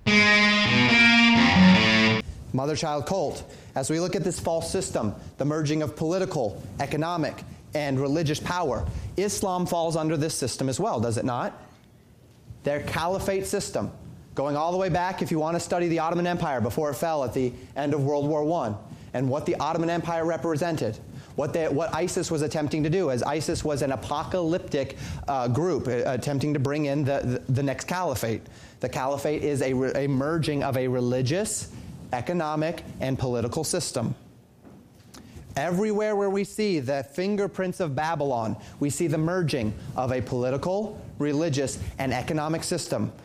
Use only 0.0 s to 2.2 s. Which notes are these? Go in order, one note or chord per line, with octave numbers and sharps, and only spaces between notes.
G#3
B2
A#3
F2
F#2
A2 A3